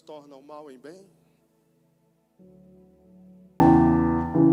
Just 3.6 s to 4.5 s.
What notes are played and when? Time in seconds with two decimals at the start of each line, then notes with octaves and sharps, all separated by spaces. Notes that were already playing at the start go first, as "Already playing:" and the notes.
Already playing: E2 C#3 E3 G5 A5
4.34 C#3 E3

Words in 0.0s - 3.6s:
torna o mal em bem?